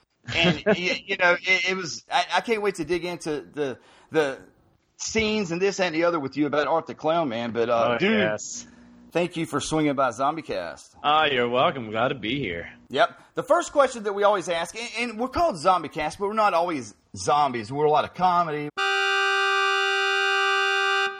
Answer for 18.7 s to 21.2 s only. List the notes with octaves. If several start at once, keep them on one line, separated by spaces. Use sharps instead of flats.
G4 D6 D#6 F6 F#6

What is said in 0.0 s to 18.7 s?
And you know, it, it was. I, I can't wait to dig into the the scenes and this and the other with you about Art the Clown, man. But uh, oh, dude, yes. thank you for swinging by ZombieCast. Ah, you're welcome. Glad to be here. Yep. The first question that we always ask, and, and we're called Zombie Cast, but we're not always zombies. We're a lot of comedy.